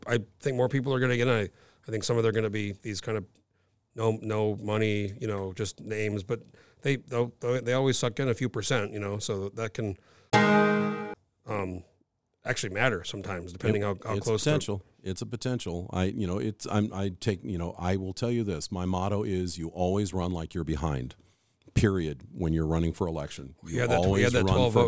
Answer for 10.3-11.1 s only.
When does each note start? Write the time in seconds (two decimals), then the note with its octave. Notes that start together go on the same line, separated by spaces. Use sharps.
10.33 D#3 G#3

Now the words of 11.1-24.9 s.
um, actually matter sometimes depending how, how it's close. to- potential. It's a potential. I, you know, it's. I'm. I take. You know, I will tell you this. My motto is: you always run like you're behind. Period. When you're running for election, you that, always had that run 12 for vote.